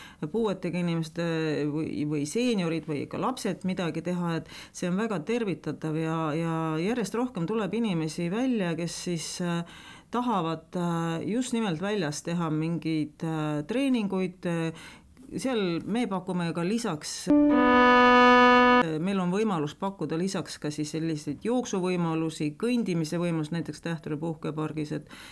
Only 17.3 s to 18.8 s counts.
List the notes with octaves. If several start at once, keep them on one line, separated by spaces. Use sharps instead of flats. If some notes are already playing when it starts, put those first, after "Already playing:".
Already playing: D4
B3